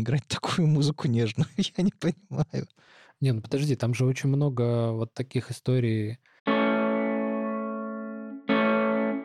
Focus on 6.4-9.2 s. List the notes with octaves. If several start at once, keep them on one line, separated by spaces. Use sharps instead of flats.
A3 C#4
A3 C#4